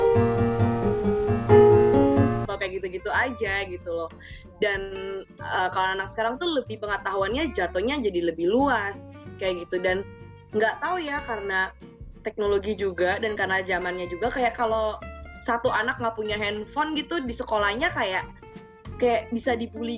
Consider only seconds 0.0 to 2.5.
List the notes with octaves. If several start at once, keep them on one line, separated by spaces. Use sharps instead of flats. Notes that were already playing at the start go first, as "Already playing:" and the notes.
Already playing: G4 A#4
A#2
A#2
A#2
G#3
G#3
A#2
A#2 F4 G#4
A#2
C#4
A#2